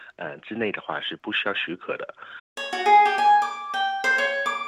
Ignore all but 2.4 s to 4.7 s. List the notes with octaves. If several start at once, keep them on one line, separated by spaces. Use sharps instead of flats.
C#5
F#4
G#4
G4
G#5
D6
G5
C5
C#5
D6